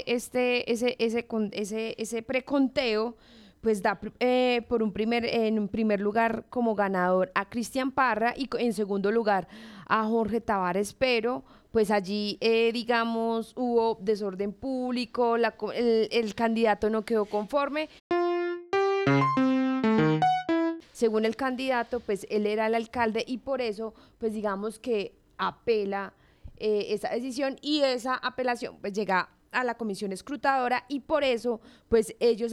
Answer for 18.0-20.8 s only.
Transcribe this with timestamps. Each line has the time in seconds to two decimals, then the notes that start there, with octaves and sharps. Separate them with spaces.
18.11 F4
18.73 G4
19.07 C#3
19.21 C6
19.37 C4
19.84 A3
19.98 D#3
20.22 F#5
20.49 E4